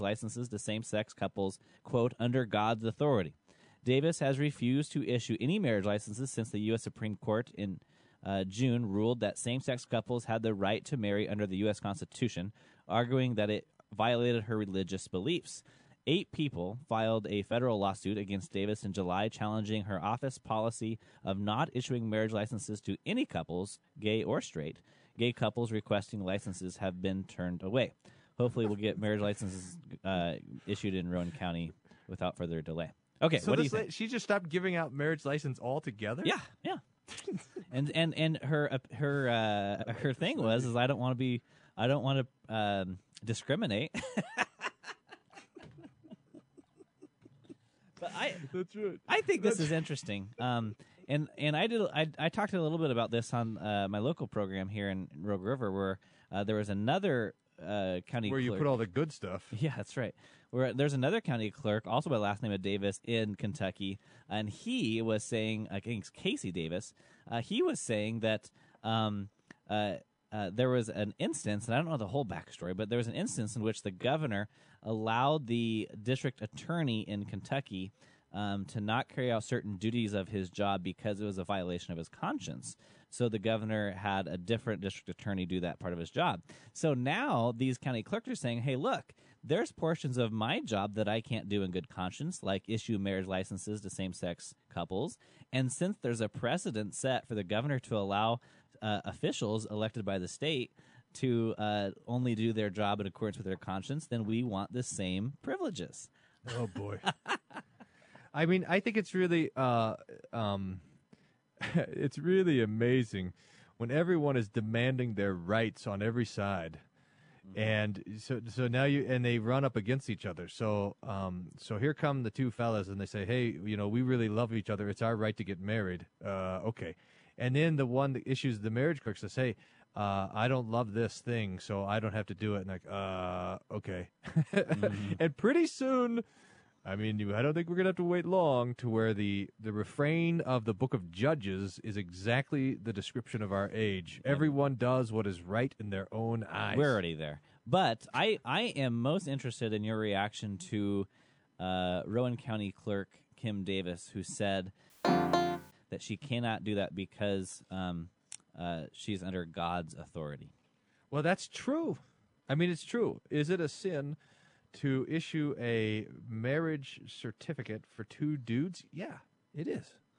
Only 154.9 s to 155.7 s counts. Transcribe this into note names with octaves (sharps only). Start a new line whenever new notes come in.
F2 D3 G3 C4 F4
F4